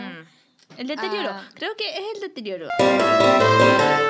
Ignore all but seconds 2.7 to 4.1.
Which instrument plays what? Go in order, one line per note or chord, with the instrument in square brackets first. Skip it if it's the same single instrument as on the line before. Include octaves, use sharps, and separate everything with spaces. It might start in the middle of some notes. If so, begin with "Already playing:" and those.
Already playing: [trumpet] F5
[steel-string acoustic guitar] G3 C4
[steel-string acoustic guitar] A2 [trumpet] E5
[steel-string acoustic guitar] G3 C4
[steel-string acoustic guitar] A2 [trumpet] C5
[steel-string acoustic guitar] G3 C4
[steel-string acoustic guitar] D3 [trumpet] A4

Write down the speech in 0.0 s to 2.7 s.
Mm. El deterioro. Ah. Creo que es el deterioro.